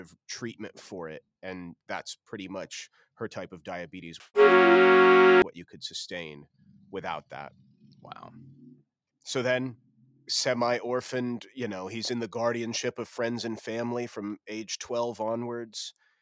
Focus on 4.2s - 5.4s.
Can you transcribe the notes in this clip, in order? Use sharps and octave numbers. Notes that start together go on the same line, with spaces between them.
F#3 A#3 C#4 G#4
F#4
F4
F#4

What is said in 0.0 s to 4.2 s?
of treatment for it and that's pretty much her type of diabetes